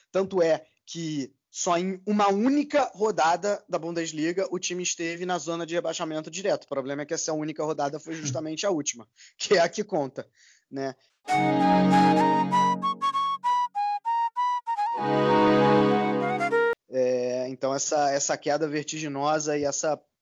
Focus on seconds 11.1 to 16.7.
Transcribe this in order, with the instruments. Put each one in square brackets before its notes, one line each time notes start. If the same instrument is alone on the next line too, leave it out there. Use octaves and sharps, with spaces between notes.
[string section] C#3 F#3 A#3 D#4 G#4 [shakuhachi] F#5
[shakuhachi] G#5
G#5
G#5
A#5
B5
C#6
C#6
C#6
B5
G#5
A#5
B5
A#5
G#5
A#5
[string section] C#3 G#3 D#4 F#4 B4 [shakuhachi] G#5
[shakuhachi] A#5
G#5
F#5
F5
F#5
F5
A#4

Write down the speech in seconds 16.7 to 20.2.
É, então essa, essa queda vertiginosa e essa